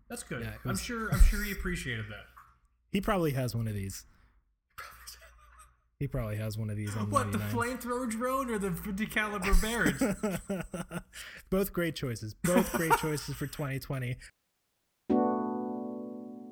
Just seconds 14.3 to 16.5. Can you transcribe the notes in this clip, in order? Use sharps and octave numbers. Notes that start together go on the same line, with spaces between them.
A3 B3 D4 F#4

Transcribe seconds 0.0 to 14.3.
that's good. Yeah, it I'm sure. I'm sure he appreciated that. He probably has one of these. He probably has one of these on What the flamethrower drone or the 50 caliber Barrett? Both great choices. Both great choices for 2020.